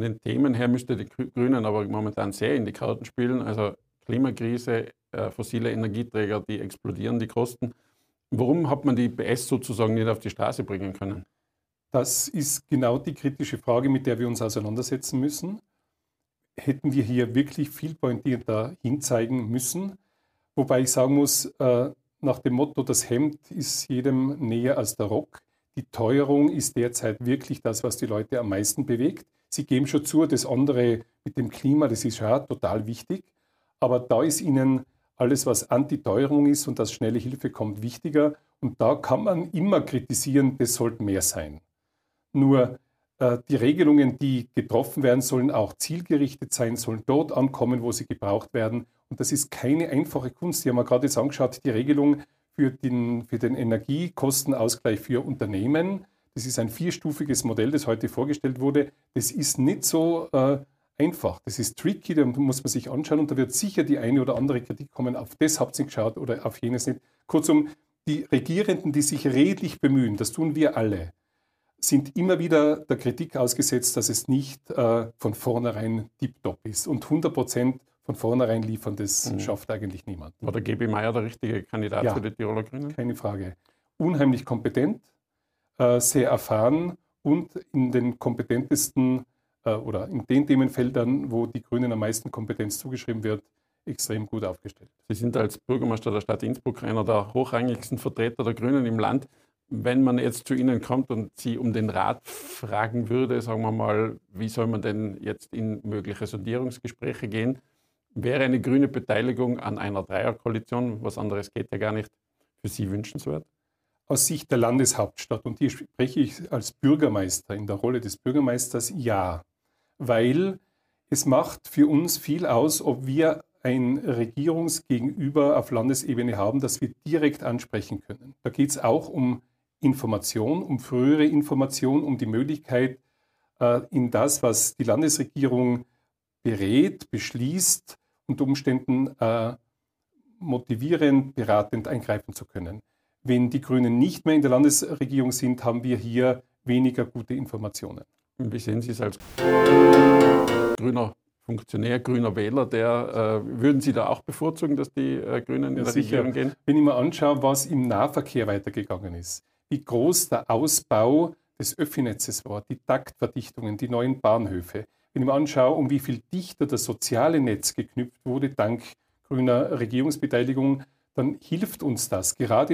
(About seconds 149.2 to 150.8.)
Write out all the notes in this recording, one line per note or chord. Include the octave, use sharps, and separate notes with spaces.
C3 F3 A3 C4 F4
C#3
C#3
B2
A#2